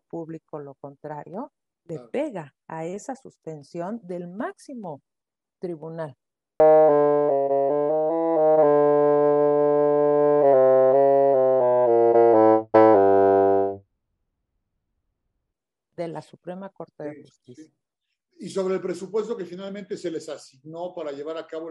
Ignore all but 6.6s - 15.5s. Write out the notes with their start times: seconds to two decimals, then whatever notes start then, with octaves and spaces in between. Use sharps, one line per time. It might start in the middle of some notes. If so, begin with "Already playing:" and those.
Already playing: D#3
6.89 D3
7.29 C#3
7.49 C#3
7.69 D3
7.90 D#3
8.10 E3
8.37 D#3
8.57 D#3
8.63 D3
10.42 C#3
10.52 C3
10.93 C#3
11.33 C3
11.60 B2
11.86 A#2
12.13 A#2
12.34 A2
12.74 A2
12.94 G2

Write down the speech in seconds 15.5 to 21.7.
de la Suprema Corte de Justicia. Y sobre el presupuesto que finalmente se les asignó para llevar a cabo